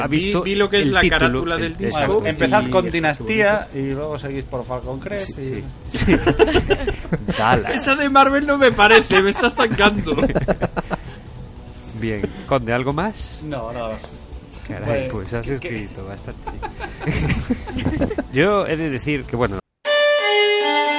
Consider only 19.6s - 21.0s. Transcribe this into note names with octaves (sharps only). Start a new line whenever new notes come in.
D5
G#4
D4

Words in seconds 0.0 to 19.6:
ha vi- visto vi lo que es la título, carátula el- del disco. Bueno, empezad y- con Dinastía y luego seguís por Falcon Crest. Sí, y- sí. Esa de Marvel no me parece, me está estancando. Bien, Conde, ¿algo más? No, nada más. Caray, Pues, pues has ¿qué- escrito bastante. Yo he de decir que, bueno,